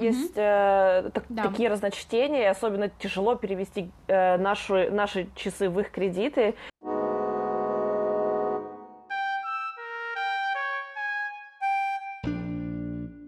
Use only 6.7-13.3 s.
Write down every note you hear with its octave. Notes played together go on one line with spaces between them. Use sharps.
D2 G#2 G#3 B3 D#4 F#4
G5
E6
A#4
G5
C#5
G#5
G5
A#1 E3 D4